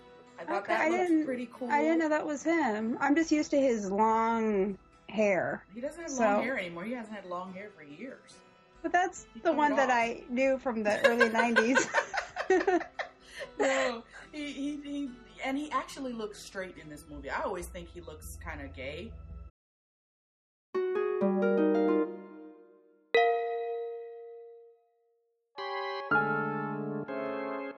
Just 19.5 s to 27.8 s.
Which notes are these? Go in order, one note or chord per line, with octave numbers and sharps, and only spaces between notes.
F#4
G#4
G3
A#4
D#4
F5
F4
A#4 F5
G4 C#5 G#5 B5 C6
D3 G#3 A3 A4 G#5 F6
A3 C#4 G#4 C5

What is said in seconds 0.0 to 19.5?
I thought Okay, that I looked pretty cool. I didn't know that was him. I'm just used to his long hair. He doesn't have So- long hair anymore. He hasn't had long hair for years. But that's He the one that. I knew from the early 90s. no, he, he, he, and he actually looks straight in this movie. I always think he looks kind of gay